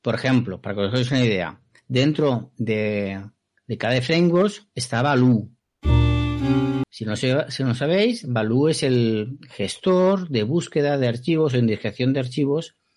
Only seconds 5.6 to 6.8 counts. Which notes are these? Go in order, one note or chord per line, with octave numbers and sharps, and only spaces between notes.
D2 A#2 D4
C3 C#4